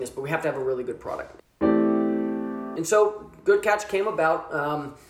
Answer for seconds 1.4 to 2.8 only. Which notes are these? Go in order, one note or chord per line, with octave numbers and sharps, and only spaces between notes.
E3 A3 C4 G4 D5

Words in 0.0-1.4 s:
this, but we have to have a really good product.